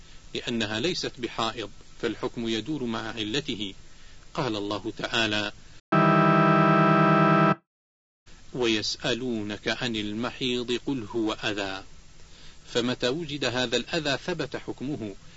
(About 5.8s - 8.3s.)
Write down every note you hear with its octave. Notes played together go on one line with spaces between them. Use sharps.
D#3 E3 G3 E4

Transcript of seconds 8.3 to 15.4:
ويسألونك عن المحيض قل هو أذى. فمتى وجد هذا الأذى ثبت حكمه